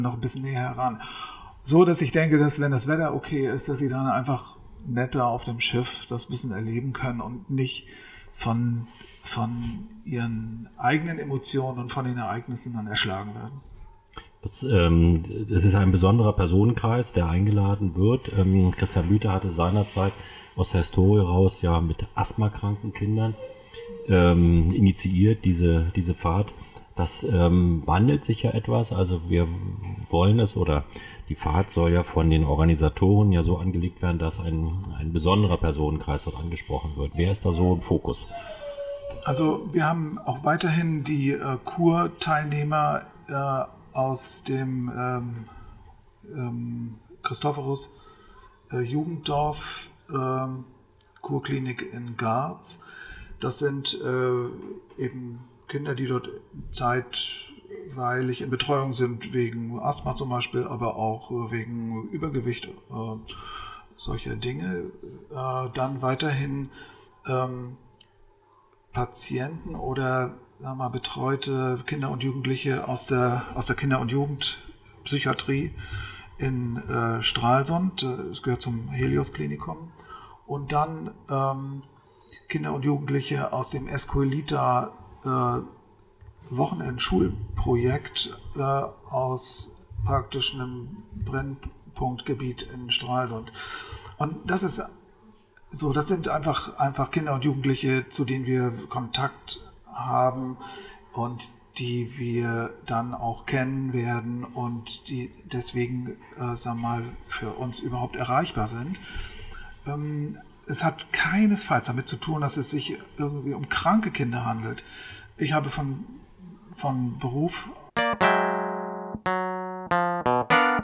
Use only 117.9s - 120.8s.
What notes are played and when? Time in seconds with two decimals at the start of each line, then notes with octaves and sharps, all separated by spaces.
117.97 A#3 D5
118.21 F#3 G#3 E5 G5
119.26 F#3
119.91 F3
120.26 B2
120.50 B3 D4 A#4 D5 F5 F#5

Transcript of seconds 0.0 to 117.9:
noch ein bisschen näher heran. So, dass ich denke, dass wenn das Wetter okay ist, dass sie dann einfach netter auf dem Schiff das bisschen erleben können und nicht von, von ihren eigenen Emotionen und von den Ereignissen dann erschlagen werden. Das, ähm, das ist ein besonderer Personenkreis, der eingeladen wird. Ähm, Christian Blüter hatte seinerzeit aus der Historie raus ja mit asthmakranken Kindern ähm, initiiert, diese, diese Fahrt. Das ähm, wandelt sich ja etwas. Also wir wollen es oder die Fahrt soll ja von den Organisatoren ja so angelegt werden, dass ein, ein besonderer Personenkreis dort angesprochen wird. Wer ist da so im Fokus? Also wir haben auch weiterhin die äh, Kurteilnehmer äh, aus dem ähm, ähm, Christophorus äh, Jugenddorf ähm, Kurklinik in Garz. Das sind äh, eben Kinder, die dort zeitweilig in Betreuung sind, wegen Asthma zum Beispiel, aber auch äh, wegen Übergewicht, äh, solcher Dinge. Äh, dann weiterhin ähm, Patienten oder sagen wir betreute Kinder und Jugendliche aus der, aus der Kinder- und Jugendpsychiatrie in äh, Stralsund. Es gehört zum Helios-Klinikum. Und dann ähm, Kinder und Jugendliche aus dem Escoelita äh, Wochenendschulprojekt äh, aus praktisch einem Brennpunktgebiet in Stralsund. Und das ist so, das sind einfach, einfach Kinder und Jugendliche, zu denen wir Kontakt haben und die wir dann auch kennen werden und die deswegen, äh, wir mal, für uns überhaupt erreichbar sind. Ähm, es hat keinesfalls damit zu tun, dass es sich irgendwie um kranke Kinder handelt. Ich habe von, von Beruf,